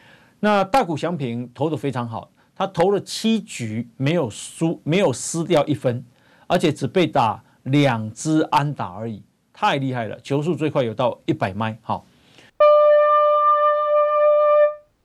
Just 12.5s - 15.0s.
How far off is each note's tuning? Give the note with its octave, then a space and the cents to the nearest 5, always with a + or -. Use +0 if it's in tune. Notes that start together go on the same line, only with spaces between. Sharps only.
D5 +25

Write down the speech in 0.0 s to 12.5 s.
那大谷翔平投的非常好，他投了七局没有输，没有失掉一分，而且只被打两支安打而已。太厉害了，球速最快有到一百迈。好，